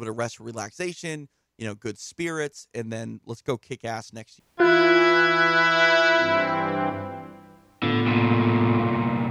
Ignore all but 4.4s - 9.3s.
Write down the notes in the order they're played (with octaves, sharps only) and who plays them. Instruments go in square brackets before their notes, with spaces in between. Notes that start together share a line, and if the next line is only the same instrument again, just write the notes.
[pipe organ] E3 G#6 [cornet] E4 [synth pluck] F4 [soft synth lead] F#6
[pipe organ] G2 E3 C4
[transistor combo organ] A2 B3 F4 [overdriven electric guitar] D3
[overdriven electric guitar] C2 A#2